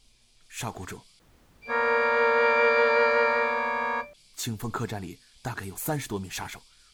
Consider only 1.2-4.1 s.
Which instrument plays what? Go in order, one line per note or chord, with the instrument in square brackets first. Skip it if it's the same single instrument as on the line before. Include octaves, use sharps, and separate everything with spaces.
[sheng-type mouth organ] A#3 B3 C#5 [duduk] A#4 [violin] D5 D7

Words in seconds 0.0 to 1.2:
：‘少谷主，